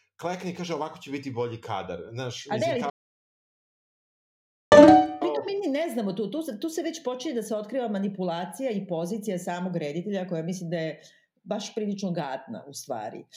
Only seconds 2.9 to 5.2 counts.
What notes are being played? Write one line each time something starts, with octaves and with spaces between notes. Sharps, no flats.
D5
D4
D#4
F#5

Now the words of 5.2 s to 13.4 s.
pritom mi ne znamo, tu, tu, tu se već počinje da se otkriva manipulacija i pozicija samog reditelja koja mislim da je baš prilično gadna u stvari.